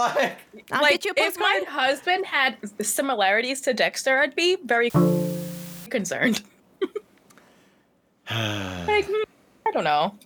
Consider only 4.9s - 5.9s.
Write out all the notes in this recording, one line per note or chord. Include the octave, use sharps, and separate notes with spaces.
D3 F3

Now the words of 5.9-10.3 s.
concerned. like, hmm, I don't know.